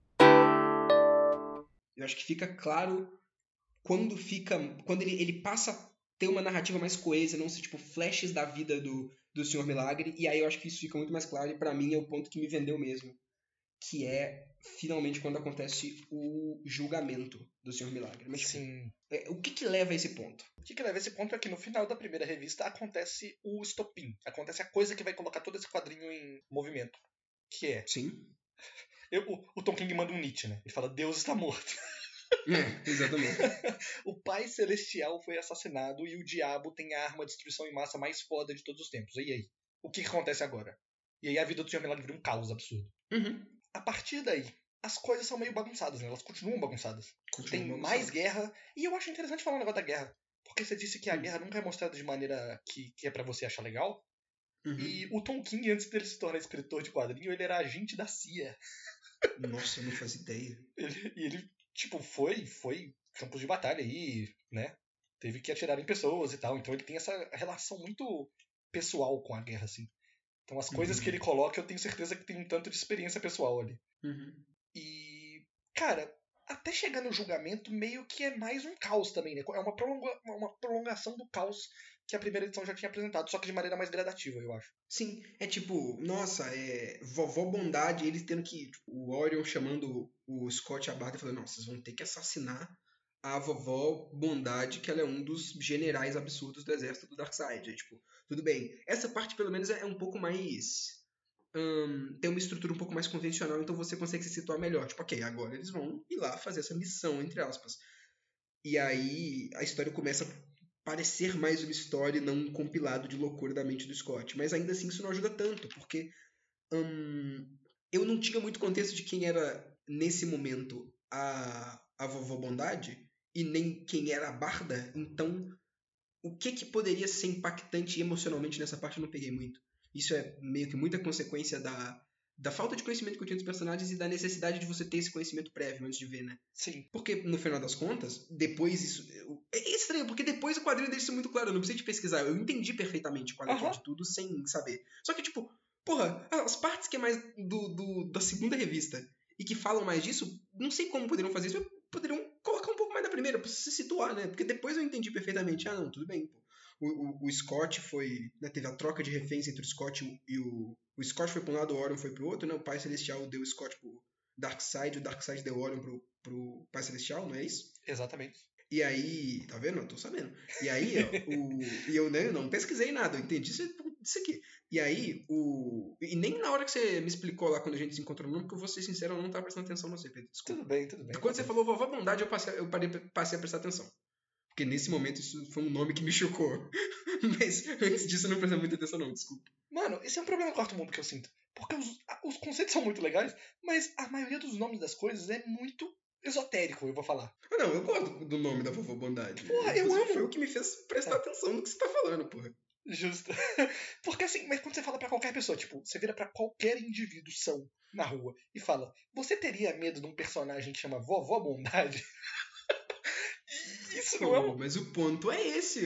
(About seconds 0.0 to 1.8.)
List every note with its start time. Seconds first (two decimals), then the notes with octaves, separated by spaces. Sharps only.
0.20 D3 A3 E4 G4 B4
0.90 D5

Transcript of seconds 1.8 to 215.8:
Eu acho que fica claro quando fica. Quando ele, ele passa a ter uma narrativa mais coesa, não ser tipo flashes da vida do, do Senhor Milagre, e aí eu acho que isso fica muito mais claro, e pra mim é o ponto que me vendeu mesmo. Que é finalmente quando acontece o julgamento do Senhor Milagre. Mas tipo, Sim. é, o que que leva a esse ponto? O que, que leva a esse ponto é que no final da primeira revista acontece o estopim. Acontece a coisa que vai colocar todo esse quadrinho em movimento. Que é. Sim. eu- o, o Tom King manda um Nietzsche, né? Ele fala: Deus está morto. É, exatamente. O Pai Celestial foi assassinado e o diabo tem a arma de destruição em massa mais foda de todos os tempos. E aí? O que, que acontece agora? E aí a vida do Senhor Milagre vira um caos absurdo. Uhum. A partir daí, as coisas são meio bagunçadas, né? Elas continuam bagunçadas. Continua Tem bagunçado. mais guerra. E eu acho interessante falar um negócio da guerra. Porque você disse que a Hum. guerra nunca é mostrada de maneira que, que é pra você achar legal. Uhum. E o Tom King, antes dele se tornar escritor de quadrinho, ele era agente da CIA. Nossa, eu não fazia ideia. Ele- e ele, tipo, foi, foi campos de batalha aí, né? Teve que atirar em pessoas e tal. Então ele tem essa relação muito pessoal com a guerra, assim. Então as coisas Uhum. que ele coloca, eu tenho certeza que tem um tanto de experiência pessoal ali. Uhum. E, cara, até chegar no julgamento, meio que é mais um caos também, né? É uma, prolonga- uma prolongação do caos que a primeira edição já tinha apresentado, só que de maneira mais gradativa, eu acho. Sim, é tipo, nossa, é vovó Bondade, eles tendo que. tipo, o Orion chamando o Scott a Barda e falando, não, vocês vão ter que assassinar a vovó Bondade, que ela é um dos generais absurdos do exército do Darkseid. É, tipo, tudo bem. Essa parte, pelo menos, é um pouco mais. tem uma estrutura um pouco mais convencional, então você consegue se situar melhor. Tipo, ok, agora eles vão ir lá fazer essa missão, entre aspas. E aí a história começa a parecer mais uma história e não um compilado de loucura da mente do Scott. Mas ainda assim isso não ajuda tanto, porque eu não tinha muito contexto de quem era, nesse momento, a, a vovó Bondade e nem quem era a Barda, então o que que poderia ser impactante emocionalmente nessa parte eu não peguei muito. Isso é meio que muita consequência da, da falta de conhecimento que eu tinha dos personagens e da necessidade de você ter esse conhecimento prévio antes de ver, né? Sim. Porque, no final das contas, depois isso. eu- É estranho, porque depois o quadrinho deixa isso muito claro. Eu não precisei de pesquisar. Eu entendi perfeitamente qual é Aham. de tudo sem saber. Só que, tipo, porra, as partes que é mais do, do- da segunda revista e que falam mais disso, não sei como poderiam fazer isso, poderiam mais da primeira, pra se situar, né? Porque depois eu entendi perfeitamente. Ah, não, tudo bem, pô. O, o, o Scott foi. Né, teve a troca de reféns entre o Scott e o. o- o Scott foi pra um lado, o Orion foi pro outro, né? O Pai Celestial deu o Scott pro, Darkseid, o Darkseid deu óleo pro, pro Pai Celestial, não é isso? Exatamente. E aí, tá vendo? Eu tô sabendo. E aí, ó, o, e eu né, não pesquisei nada, eu entendi isso, isso aqui. E aí, o. E nem na hora que você me explicou lá quando a gente se encontrou no porque eu vou ser sincero, eu não tava prestando atenção no você, Pedro. Desculpa. Tudo bem, tudo bem. Quando você falou vovó bondade, eu passei, eu parei, passei a prestar atenção. Porque nesse momento isso foi um nome que me chocou. Mas antes disso eu não prestei muita atenção, não, desculpa. Mano, esse é um problema no quarto mundo que eu sinto. Porque os, os conceitos são muito legais, mas a maioria dos nomes das coisas é muito esotérico, eu vou falar. Ah, não, eu gosto do nome da vovó Bondade. Porra, eu amo. Foi o que me fez prestar atenção no que você tá falando, porra. Justo. Porque assim, mas quando você fala pra qualquer pessoa, tipo, você vira pra qualquer indivíduo são na rua e fala: Você teria medo de um personagem que chama Vovó Bondade? Isso não é um. mas o ponto é esse.